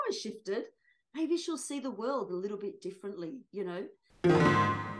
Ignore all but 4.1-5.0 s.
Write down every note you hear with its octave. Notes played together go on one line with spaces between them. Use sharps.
F3
D#3
F2
D3
G#2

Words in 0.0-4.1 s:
i shifted maybe she'll see the world a little bit differently, you know.